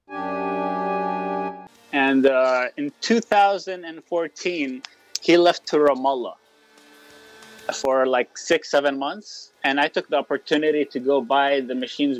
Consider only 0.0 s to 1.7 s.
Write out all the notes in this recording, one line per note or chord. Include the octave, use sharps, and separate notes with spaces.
F#2 D4 G4 G#5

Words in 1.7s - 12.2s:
And uh, in 2014, he left to Ramallah for like six seven months, and I took the opportunity to go buy the machines